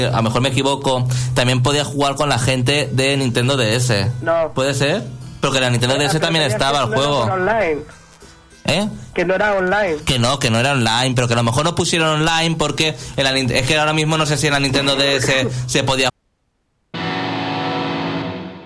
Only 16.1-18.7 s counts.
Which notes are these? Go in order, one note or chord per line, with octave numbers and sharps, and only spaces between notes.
F#2 E3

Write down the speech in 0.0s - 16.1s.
a lo mejor me equivoco, también podía jugar con la gente de Nintendo DS. No. ¿Puede ser? Porque la Nintendo DS también estaba el juego. online. ¿Eh? Que no era online. Que no, que no era online, pero que a lo mejor no pusieron online porque en la es que ahora mismo no sé si en la Nintendo DS se podía